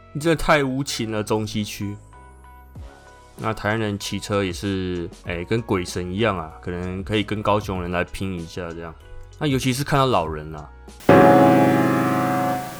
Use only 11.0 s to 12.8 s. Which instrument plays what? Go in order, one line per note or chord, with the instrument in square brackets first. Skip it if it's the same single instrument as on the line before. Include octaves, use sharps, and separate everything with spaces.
[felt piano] G#2 C3 E3 F#3 C#4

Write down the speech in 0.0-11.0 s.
你真的太无情了，中西区。那台湾人骑车也是，哎，跟鬼神一样啊，可能可以跟高雄人来拼一下这样。那尤其是看到老人啊，